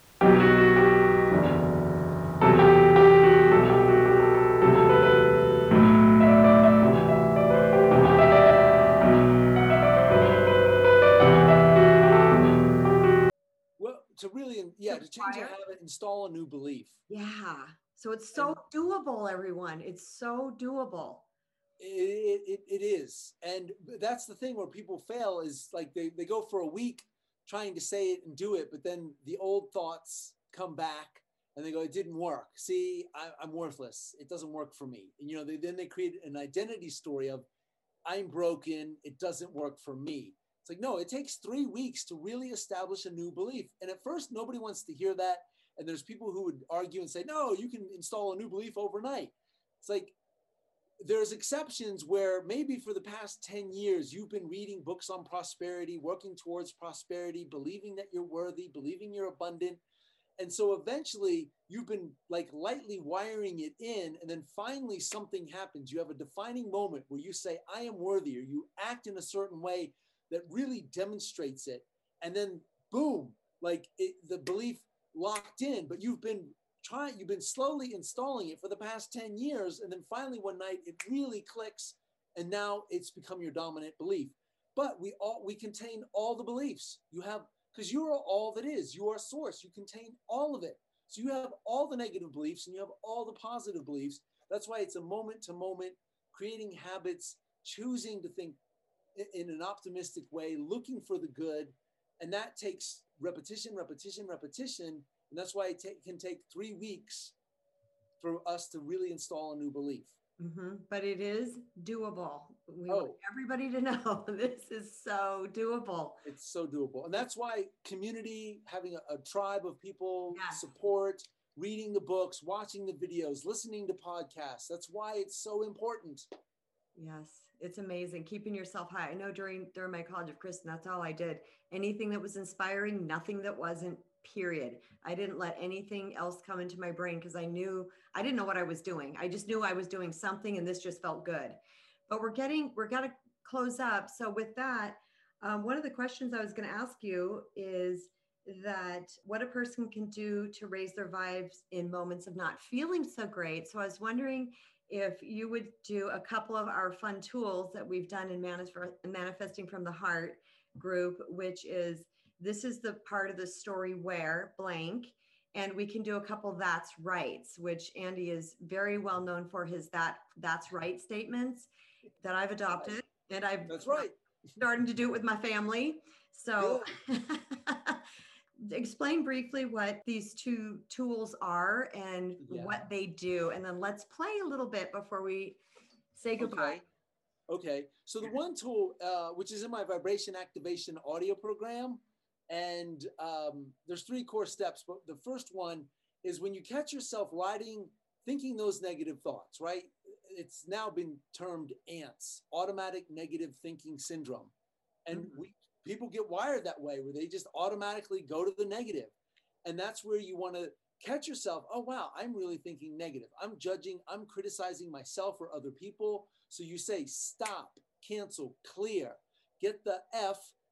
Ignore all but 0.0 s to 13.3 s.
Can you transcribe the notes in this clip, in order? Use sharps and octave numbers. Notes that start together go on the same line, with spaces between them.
B1 B2 F#3 G4
F#4
F#4
G4
F#1 E2 D3
E2 C3 F#3 A4
G4
G4
F#4
C2 B2 F#3 A4
G4
F#4
G4
A4
A4
E1 D2 C3 F#3 A4
A4
B4
B4
B1 A2 F#3
E5
D5
D5
E5
D2 C3 E3
E5
D5
B4
C5
G4
E1 E2 C3 G4
G4
E5
D5
E5
B1 B2 F#3
F#5
E5
D5
C5
G1 G2 F#3 B4
C5
B4
B4
B4
B4
D5
E2 C3 E3 F#5
E5
F#4
G4
A4
G4
E2 B2 F#3
G4
F#4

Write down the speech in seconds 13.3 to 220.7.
Well, to really, yeah, to, to change a habit, install a new belief. Yeah. So it's so and doable, everyone. It's so doable. It, it, it is. And that's the thing where people fail is like they, they go for a week trying to say it and do it, but then the old thoughts come back and they go, it didn't work. See, I, am worthless. It doesn't work for me. And, you know, they, then they create an identity story of I'm broken. It doesn't work for me. It's like, no, it takes three weeks to really establish a new belief. And at first, nobody wants to hear that. And there's people who would argue and say, no, you can install a new belief overnight. It's like, there's exceptions where maybe for the past 10 years you've been reading books on prosperity working towards prosperity believing that you're worthy believing you're abundant and so eventually you've been like lightly wiring it in and then finally something happens you have a defining moment where you say i am worthy or you act in a certain way that really demonstrates it and then boom like it, the belief locked in but you've been trying, you've been slowly installing it for the past 10 years. And then finally one night it really clicks and now it's become your dominant belief. But we all, we contain all the beliefs you have because you are all that is. You are source. You contain all of it. So you have all the negative beliefs and you have all the positive beliefs. That's why it's a moment to moment, creating habits, choosing to think in an optimistic way, looking for the good. And that takes repetition, repetition, repetition. And that's why it can take three weeks for us to really install a new belief. Mm-hmm. But it is doable. We oh. want everybody to know this is so doable. It's so doable. And that's why community, having a, a tribe of people, yes. support, reading the books, watching the videos, listening to podcasts, that's why it's so important. Yes, it's amazing. Keeping yourself high. I know during during my college of Kristen, that's all I did. Anything that was inspiring, nothing that wasn't period. I didn't let anything else come into my brain because I knew I didn't know what I was doing. I just knew I was doing something and this just felt good. But we're getting, we're going to close up. So, with that, um, one of the questions I was going to ask you is that what a person can do to raise their vibes in moments of not feeling so great. So, I was wondering if you would do a couple of our fun tools that we've done in manifesting from the heart group, which is this is the part of the story where blank and we can do a couple that's rights which andy is very well known for his that that's right statements that i've adopted and i've that's right. starting to do it with my family. So explain briefly what these two tools are and yeah. what they do and then let's play a little bit before we say goodbye. Okay. Okay, so the one tool, uh, which is in my vibration activation audio program, and um, there's three core steps, but the first one is when you catch yourself writing, thinking those negative thoughts, right? It's now been termed ANTS, automatic negative thinking syndrome. And mm-hmm. we, people get wired that way where they just automatically go to the negative. And that's where you want to catch yourself oh, wow, I'm really thinking negative. I'm judging, I'm criticizing myself or other people. So you say, stop, cancel, clear, get the F